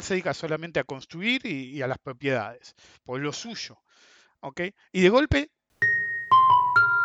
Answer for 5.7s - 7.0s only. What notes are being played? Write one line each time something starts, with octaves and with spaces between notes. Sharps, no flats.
A#6
C6
B5
F6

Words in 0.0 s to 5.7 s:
se dedica solamente a construir y, y a las propiedades, por lo suyo. ¿Ok? Y de golpe